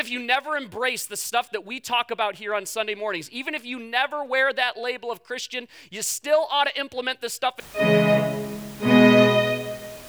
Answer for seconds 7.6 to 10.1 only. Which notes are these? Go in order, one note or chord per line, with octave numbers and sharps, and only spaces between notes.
C#3 E3 G#3 D#5
B2 G#3 B3 D#5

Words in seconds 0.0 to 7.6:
if you never embrace the stuff that we talk about here on Sunday mornings, even if you never wear that label of Christian, you still ought to implement this stuff